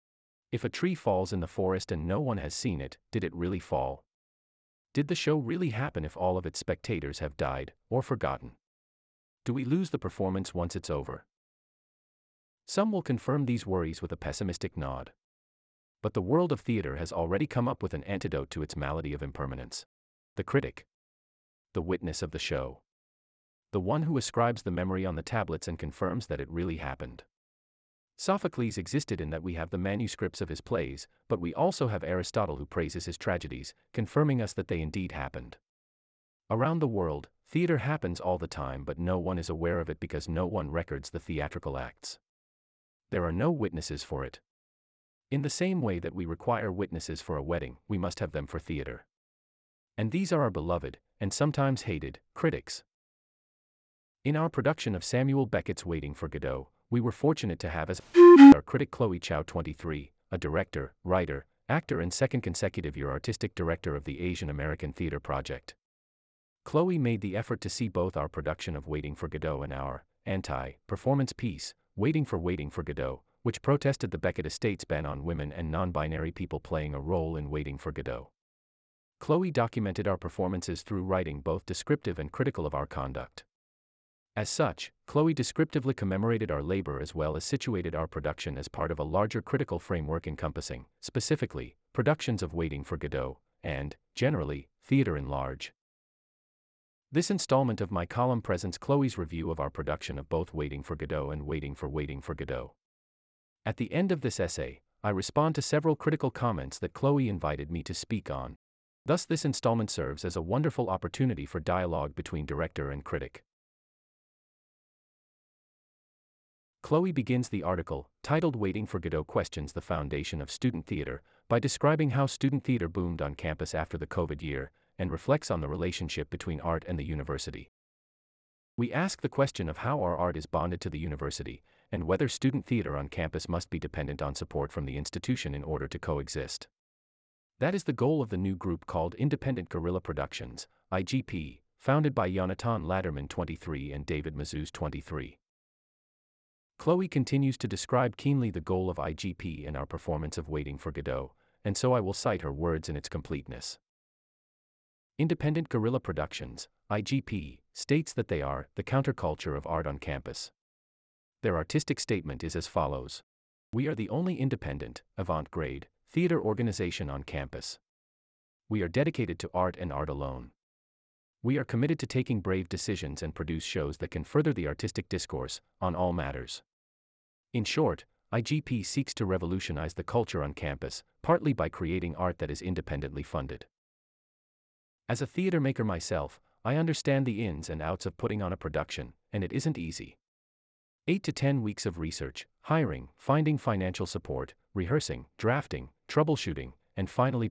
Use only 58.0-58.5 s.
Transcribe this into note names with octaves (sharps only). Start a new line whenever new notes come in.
F4
C#4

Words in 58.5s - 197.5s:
our critic Chloe Chow 23, a director, writer, actor, and second consecutive year artistic director of the Asian American Theater Project. Chloe made the effort to see both our production of Waiting for Godot and our anti performance piece, Waiting for Waiting for Godot, which protested the Beckett estate's ban on women and non binary people playing a role in Waiting for Godot. Chloe documented our performances through writing both descriptive and critical of our conduct. As such, Chloe descriptively commemorated our labor as well as situated our production as part of a larger critical framework encompassing, specifically, productions of Waiting for Godot, and, generally, theater in large. This installment of my column presents Chloe's review of our production of both Waiting for Godot and Waiting for Waiting for Godot. At the end of this essay, I respond to several critical comments that Chloe invited me to speak on. Thus, this installment serves as a wonderful opportunity for dialogue between director and critic. Chloe begins the article, titled Waiting for Godot Questions the Foundation of Student Theater, by describing how student theater boomed on campus after the COVID year, and reflects on the relationship between art and the university. We ask the question of how our art is bonded to the university, and whether student theater on campus must be dependent on support from the institution in order to coexist. That is the goal of the new group called Independent Guerrilla Productions, IGP, founded by Yonatan Latterman 23 and David Mazouz 23. Chloe continues to describe keenly the goal of IGP in our performance of Waiting for Godot, and so I will cite her words in its completeness. Independent Guerrilla Productions, IGP, states that they are the counterculture of art on campus. Their artistic statement is as follows We are the only independent, avant garde, theater organization on campus. We are dedicated to art and art alone. We are committed to taking brave decisions and produce shows that can further the artistic discourse on all matters. In short, IGP seeks to revolutionize the culture on campus, partly by creating art that is independently funded. As a theater maker myself, I understand the ins and outs of putting on a production, and it isn't easy. 8 to 10 weeks of research, hiring, finding financial support, rehearsing, drafting, troubleshooting, and finally